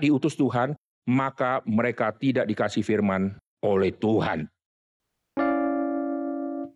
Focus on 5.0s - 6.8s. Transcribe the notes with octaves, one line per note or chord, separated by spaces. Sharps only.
C#4 E4 D5 F5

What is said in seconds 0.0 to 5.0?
diutus Tuhan, maka mereka tidak dikasih firman oleh Tuhan.